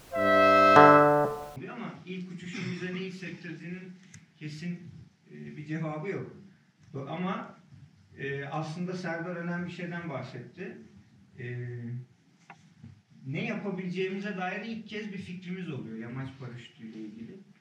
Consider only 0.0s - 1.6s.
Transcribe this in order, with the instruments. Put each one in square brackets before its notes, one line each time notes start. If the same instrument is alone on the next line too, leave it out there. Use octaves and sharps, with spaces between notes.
[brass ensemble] G2 C5 E5
[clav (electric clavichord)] D3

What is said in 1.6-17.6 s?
oluyor ama ilk uçuşun bize ne hissettirdiğinin kesin e, bir cevabı yok. Ama e, aslında Serdar önemli bir şeyden bahsetti. E, ne yapabileceğimize dair ilk kez bir fikrimiz oluyor yamaç paraşütüyle ilgili.